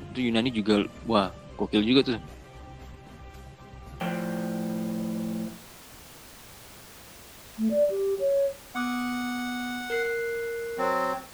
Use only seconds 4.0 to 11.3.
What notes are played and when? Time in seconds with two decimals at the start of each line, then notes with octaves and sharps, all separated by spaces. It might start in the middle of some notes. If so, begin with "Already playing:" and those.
4.01 A2 F3 C5 G5
7.58 A3
7.71 D5
7.90 G4
8.19 C#5
8.75 B3 F#5 D6 D#6
9.90 A#4 F#6 C7
10.78 F#3 C4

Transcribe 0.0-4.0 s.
itu Yunani juga wah gokil juga tuh